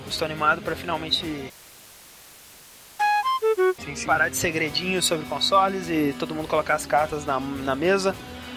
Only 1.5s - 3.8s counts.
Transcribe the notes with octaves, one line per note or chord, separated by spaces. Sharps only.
G#5
C6
A4
F#4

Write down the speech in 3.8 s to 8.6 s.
parar de segredinhos sobre consoles e todo mundo colocar as cartas na, na mesa